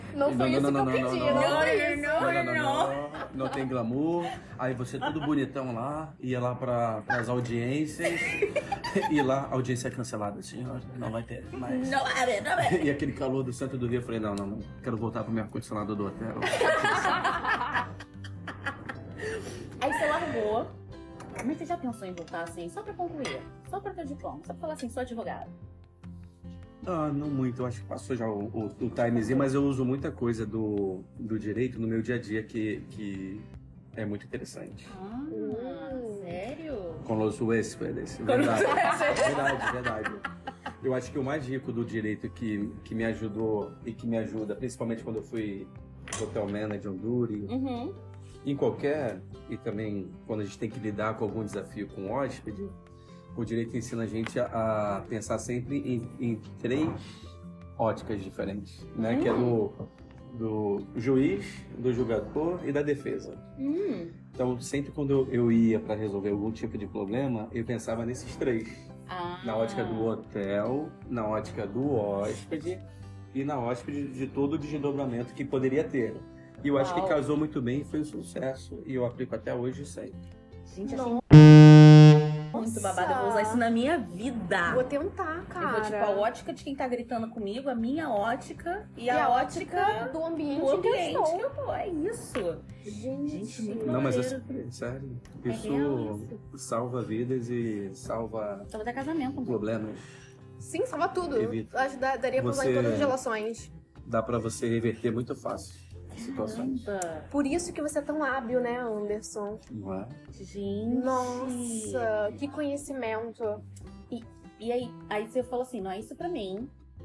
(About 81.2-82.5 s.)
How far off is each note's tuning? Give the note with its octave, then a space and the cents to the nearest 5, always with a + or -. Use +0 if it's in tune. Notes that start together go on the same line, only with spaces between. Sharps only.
D#3 -35